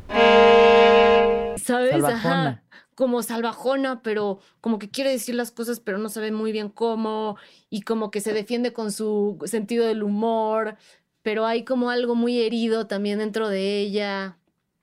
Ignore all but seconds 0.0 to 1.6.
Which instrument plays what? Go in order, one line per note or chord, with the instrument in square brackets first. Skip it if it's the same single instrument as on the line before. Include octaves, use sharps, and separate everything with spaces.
[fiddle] G#3 A#3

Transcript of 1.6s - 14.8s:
¿sabes? Salvajona. Ajá, como salvajona, pero como que quiere decir las cosas, pero no sabe muy bien cómo, y como que se defiende con su sentido del humor, pero hay como algo muy herido también dentro de ella.